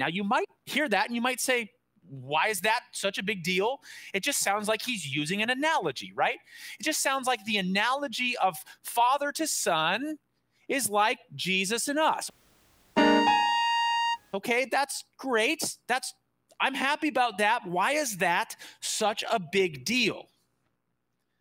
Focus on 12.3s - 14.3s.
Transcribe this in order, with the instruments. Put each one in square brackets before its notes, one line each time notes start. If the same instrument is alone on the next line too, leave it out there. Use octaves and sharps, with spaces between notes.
[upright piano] G#3 A#3 D4 [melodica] A#5
[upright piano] G#5